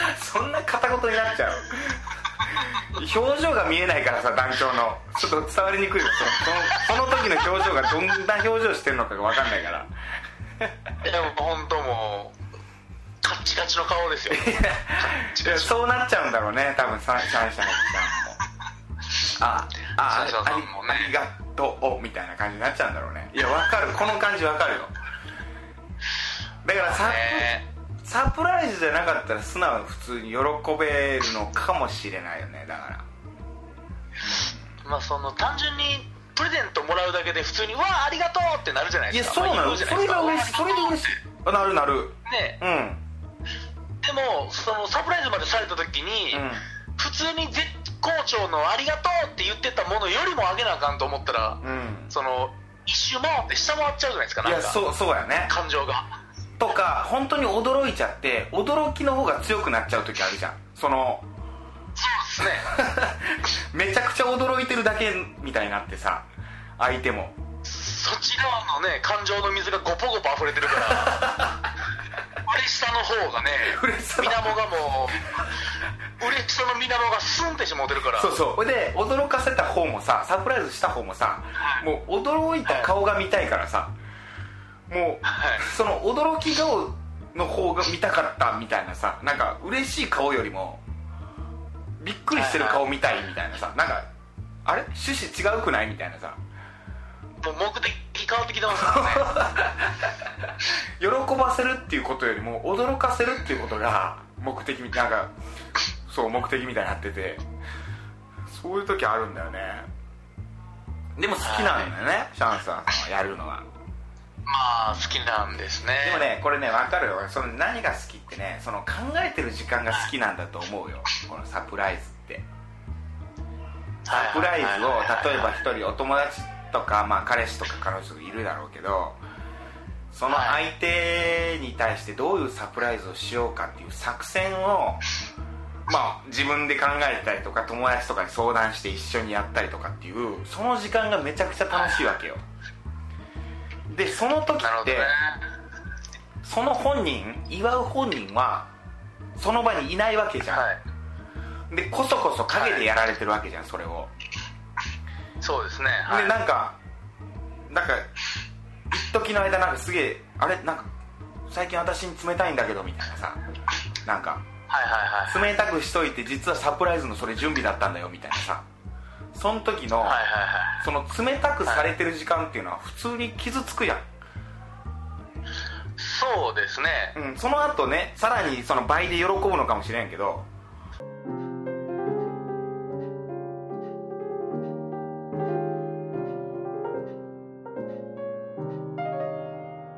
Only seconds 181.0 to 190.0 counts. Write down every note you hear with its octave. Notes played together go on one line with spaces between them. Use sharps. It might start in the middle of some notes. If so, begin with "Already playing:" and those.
Already playing: C#3 G#3 C#4 A#4 C5 C#5
C3 F3 C4
C5
F4
G4
C#3 G#3 C4 G#4
G4
G#4
G4
C#3 G3 C#4
F4
F3 G#3 C#4 G4
G4
G#4
G4
F4
D#3 G3 A#3 C#4 G4
G4
D#3 G#3 C#4 G#4
G4
F4
G4
C3 G3 C#4 F4
F4
G4
G#4
A#4
C3 G3 C4 C5
A#4
A#2 G#3 C#4 C5
C#5
C3 D#3 G3
F5
D#5
C#5
D#5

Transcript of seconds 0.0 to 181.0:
そんな片言になっちゃう。表情が見えないからさ団長の。ちょっと伝わりにくいよそのその時の表情がどんな表情してるのかが分かんないから。いやもう本当もうカッチカチの顔ですよ。そうなっちゃうんだろうね。多分シャンシャンシャンさんもああねありありがとうみたいな感じになっちゃうんだろうね。いや分かる。この感じ分かるよ。だからサプ,、ね。サプライズじゃなかったら素直に普通に喜べるのかもしれないよねだから。まあその単純にプレゼントもらうだけで普通に「わあありがとう!」ってなるじゃないですか。まあいいそうなの。そことじゃないですか。れが嬉しいそれで嬉しい。あなるなる。ね。うん。でもそのサプライズまでされた時に、うん。普通に絶好調の「ありがとう!」って言ってたものよりもあげなあかんと思ったら、うん。その一周回って下回っちゃうじゃないですかなんか。いやそうそうやね。感情が。とか本当に驚いちゃって驚きの方が強くなっちゃう時あるじゃん。そのそうですね。めちゃくちゃ驚いてるだけみたいになってさ相手も。そっち側のね感情の水がゴポゴポ溢れてるから嬉しさの方がね水面がもう嬉しさの水面がスンってしもうてるから。そうそう。ほいで驚かせた方もさサプライズした方もさもう驚いた顔が見たいからさもうはい。その驚き顔の方が見たかったみたいなさなんか嬉しい顔よりもびっくりしてる顔見たいみたいなさなんかあれ？趣旨違うくない？みたいなさ。もう目的変わってきてますからね。喜ばせるっていうことよりも驚かせるっていうことが目的みなんかそう目的みたいになってて。そういう時あるんだよね。でも好きなんだよね、シャンさんはやるのは。まあ好きなんですね。でもねこれね分かるよ。その何が好きってねその考えてる時間が好きなんだと思うよ。このサプライズって。サプライズを例えば一人お友達とか、まあ、彼氏とか彼女いるだろうけどその相手に対してどういうサプライズをしようかっていう作戦をまあ自分で考えたりとか友達とかに相談して一緒にやったりとかっていうその時間がめちゃくちゃ楽しいわけよ。でその時ってその本人祝う本人はその場にいないわけじゃん、はい。でこそこそ陰でやられてるわけじゃんそれをそうですね。はい。でなんかなんか一時の間なんかすげえあれ？なんか最近私に冷たいんだけどみたいなさ。なんかはいはいはい冷たくしといて実はサプライズのそれ準備だったんだよみたいなさ。その時の、はいはいはい。その冷たくされてる時間っていうのは普通に傷つくやん、そうですね。うん、その後ねさらにその倍で喜ぶのかもしれんけど